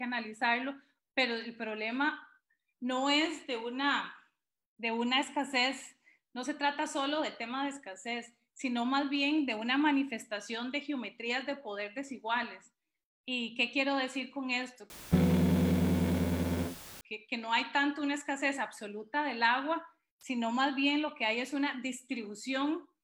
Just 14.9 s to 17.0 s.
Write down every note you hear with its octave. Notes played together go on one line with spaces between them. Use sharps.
F2 E3 F#3 B3